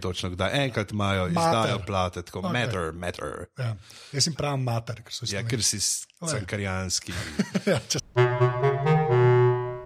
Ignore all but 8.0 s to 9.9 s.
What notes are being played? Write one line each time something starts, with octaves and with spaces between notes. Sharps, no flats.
B2
B2
C#3
D#3
B2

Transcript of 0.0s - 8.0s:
točno kdaj, enkrat imajo, izdajo plate, tako okay. matter, matter. Ja. Jaz sem pravi mater, ker so Ja, Slovenci. ker si cankarjanski, ja,